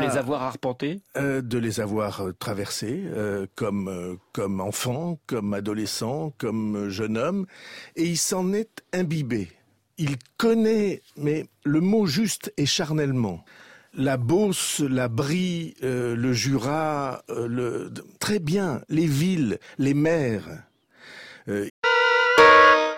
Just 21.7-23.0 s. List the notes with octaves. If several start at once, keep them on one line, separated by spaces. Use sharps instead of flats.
A#4 B4 F6
D#4 A#4 C#5